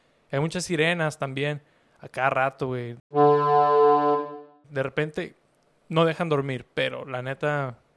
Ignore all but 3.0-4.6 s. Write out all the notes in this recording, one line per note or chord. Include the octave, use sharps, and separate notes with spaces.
D3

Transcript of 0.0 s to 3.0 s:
Hay muchas sirenas también, a cada rato, güey.